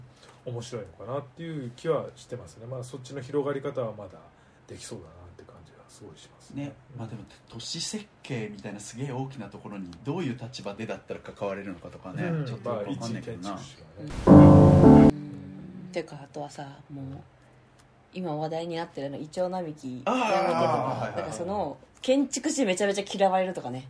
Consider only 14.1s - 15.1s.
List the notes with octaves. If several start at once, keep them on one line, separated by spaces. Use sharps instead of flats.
G1 F2 D3
D2 D3 A3 C4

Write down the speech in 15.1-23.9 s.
ん。ていうかあとはさもう今話題になってるのイチョウ並木あーなんだけどはいはいはい。なんかその建築士めちゃめちゃ嫌われるとかね。